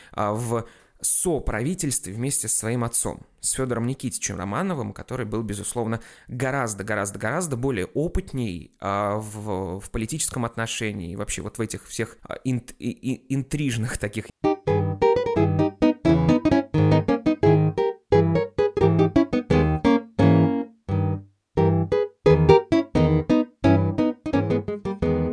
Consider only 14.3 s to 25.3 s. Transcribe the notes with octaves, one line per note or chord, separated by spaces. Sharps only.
D#4 G4
G2 D#3 G#4 B4
G4 A#4
B4
A#4
G2 D#3 E4 G#4
D#4 G4
B3 D#4
E2 C#3 E3 C#4 E4
B3 D#4
D#4
C#4 E4
G#2 D#3
B3 D#4
A#3 C#4
B3 D#4
G#2 D#3 E4 G#4
G4 A#4
G2 E3 G#4 B4
A#4 C#5
G#4 B4
G#4
G#2 E3 G4 A#4
D#4 G4
C#4 E4
B3 D#4
D#2 D#3 G#3 B3
A#3 C#4
G#2 E3 A#3 C#4
G2 D#3
G2 E3 G4 A#4
G#4 B4
E2 D#3 G#4 B4
G4 A#4
C#4 E4
E2 D#3 B3 D#4
B3 D#4
G2 E3 C#4 E4
B3 D#4
D#4
G#2 E3 A#3 C#4
G#3 B3
G#3
G3 A#3
E2 D#3 G#3 B3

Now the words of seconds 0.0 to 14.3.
а, в соправительстве вместе со своим отцом, с Федором Никитичем Романовым, который был, безусловно, гораздо-гораздо-гораздо более опытней а, в, в политическом отношении, и вообще вот в этих всех а, инт, интрижных таких,